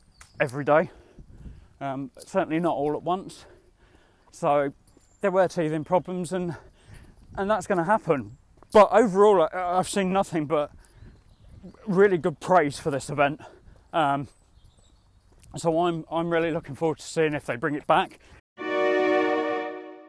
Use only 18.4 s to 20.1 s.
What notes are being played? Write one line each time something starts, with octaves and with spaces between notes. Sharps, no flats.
D#4 F#4 A#4 D5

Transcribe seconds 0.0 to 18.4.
every day. Um, certainly not all at once. So there were teething problems, and and that's going to happen. But overall, I've seen nothing but really good praise for this event. Um, so I'm I'm really looking forward to seeing if they bring it back.